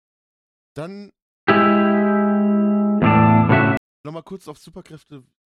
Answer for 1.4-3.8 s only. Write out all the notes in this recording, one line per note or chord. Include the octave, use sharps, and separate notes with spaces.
G#3 E4 G4
E2 A2 D4
A2 C#3 F#4 E5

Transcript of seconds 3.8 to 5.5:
nochmal kurz auf Superkräfte.